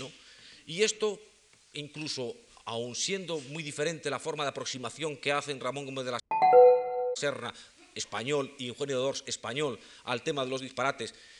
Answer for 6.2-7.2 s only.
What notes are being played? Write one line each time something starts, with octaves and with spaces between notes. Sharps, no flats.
A5
F#5
B4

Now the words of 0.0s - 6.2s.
¿no? Y esto, incluso aun siendo muy diferente la forma de aproximación que hacen Ramón Gómez de la